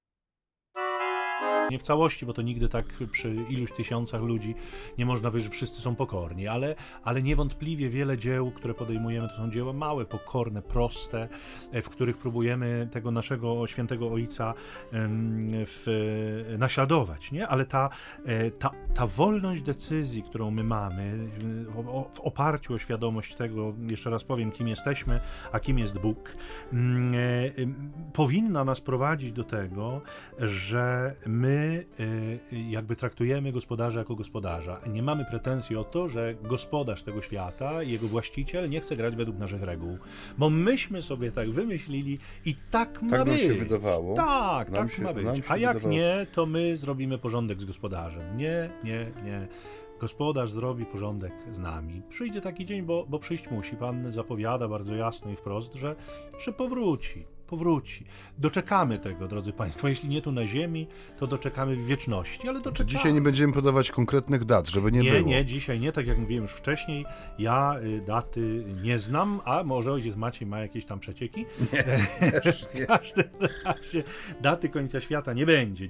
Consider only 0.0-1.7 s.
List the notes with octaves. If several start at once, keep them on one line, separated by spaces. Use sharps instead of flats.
F#4 D5 B5 E6
F5 G#5 B5 C6 E6
C4 D#4 G#4 C6